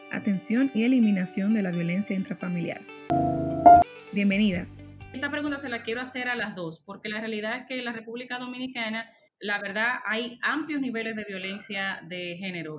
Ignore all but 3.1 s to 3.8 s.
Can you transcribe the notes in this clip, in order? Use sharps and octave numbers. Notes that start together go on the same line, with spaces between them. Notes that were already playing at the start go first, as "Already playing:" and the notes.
Already playing: C#3 E3 E5 F5
F5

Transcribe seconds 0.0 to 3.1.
atención y eliminación de la violencia intrafamiliar.